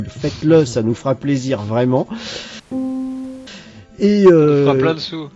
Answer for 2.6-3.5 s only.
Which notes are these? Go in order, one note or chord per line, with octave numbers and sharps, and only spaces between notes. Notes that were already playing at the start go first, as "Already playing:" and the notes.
C4